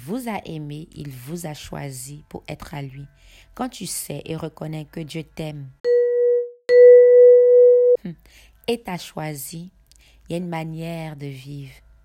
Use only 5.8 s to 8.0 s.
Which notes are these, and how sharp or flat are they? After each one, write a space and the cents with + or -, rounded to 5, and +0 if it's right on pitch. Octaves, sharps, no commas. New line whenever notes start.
B4 -35
B4 -10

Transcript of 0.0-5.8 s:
vous a aimé, il vous a choisi pour être à lui. Quand tu sais et reconnais que Dieu t'aime